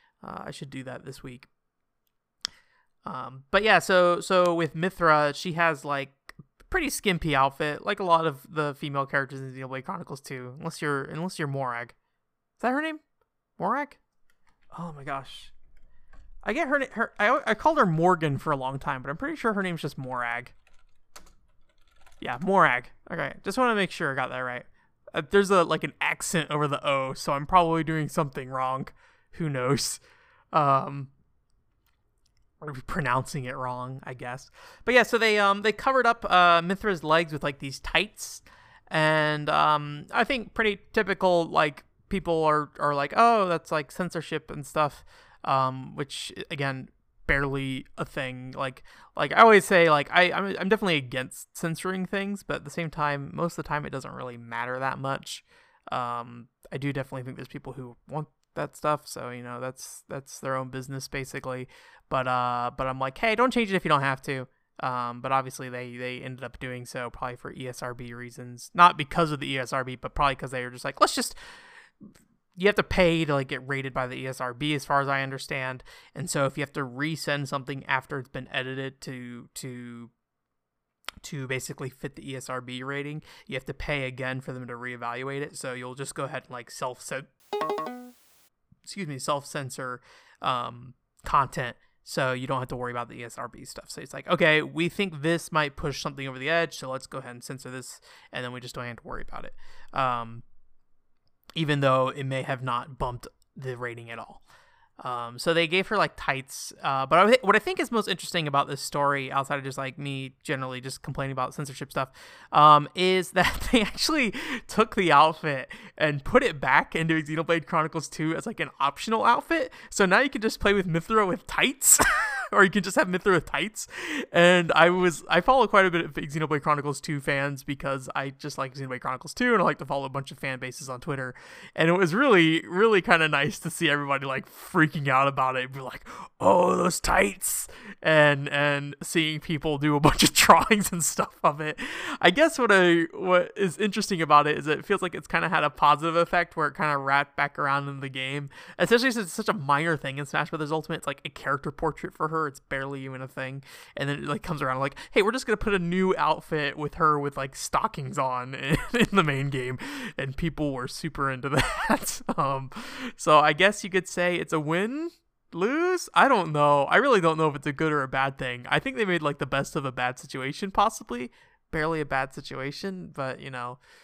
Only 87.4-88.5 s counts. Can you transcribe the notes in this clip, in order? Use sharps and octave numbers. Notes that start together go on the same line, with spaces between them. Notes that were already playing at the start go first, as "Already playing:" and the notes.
G#4
D#3
G#4
D#3
B3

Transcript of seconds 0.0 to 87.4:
Uh, I should do that this week. Um, but yeah, so so with Mythra, she has like pretty skimpy outfit, like a lot of the female characters in Xenoblade Chronicles 2, unless you're unless you're Morag. Is that her name? Morag? Oh my gosh. I get her her I, I called her Morgan for a long time, but I'm pretty sure her name's just Morag. Yeah, Morag. Okay, just want to make sure I got that right. Uh, there's a like an accent over the O, so I'm probably doing something wrong. Who knows? Um or pronouncing it wrong, I guess. But yeah, so they um they covered up uh Mythra's legs with like these tights, and um I think pretty typical like people are are like oh that's like censorship and stuff, um which again barely a thing like like i always say like i I'm, I'm definitely against censoring things but at the same time most of the time it doesn't really matter that much um i do definitely think there's people who want that stuff. So you know that's that's their own business basically. But uh, but I'm like, hey, don't change it if you don't have to. Um, but obviously they they ended up doing so probably for ESRB reasons, not because of the ESRB, but probably because they were just like, let's just you have to pay to like get rated by the ESRB as far as I understand. And so if you have to resend something after it's been edited to to to basically fit the ESRB rating, you have to pay again for them to reevaluate it. So you'll just go ahead and like self